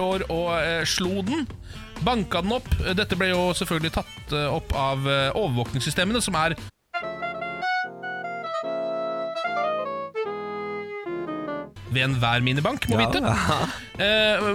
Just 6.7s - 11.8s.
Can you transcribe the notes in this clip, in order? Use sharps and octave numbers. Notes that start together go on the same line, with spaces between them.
F5
D2 C#3 F3 A3 E5
F5
E5
F5
F#5
C3 F3 A#3
F#5
F5
E5
D#5
C#3 F3 A#3 C#4 E5
E5
G2 E3 A3 F5
D5
D#5
C5
C#5
A4
G#2 E3 G#3 B3 G#4
D2 C#3 E3 G#3 B3 F4
D#4
D4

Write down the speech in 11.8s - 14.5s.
ved enhver minibank, må Ja, vite. ja. Eh,